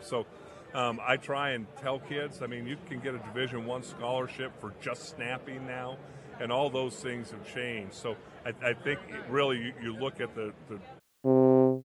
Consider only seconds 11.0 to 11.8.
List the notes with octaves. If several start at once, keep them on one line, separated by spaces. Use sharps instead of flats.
C3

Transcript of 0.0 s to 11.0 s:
So um, I try and tell kids. I mean, you can get a Division One scholarship for just snapping now, and all those things have changed. So I, I think really you, you look at the, the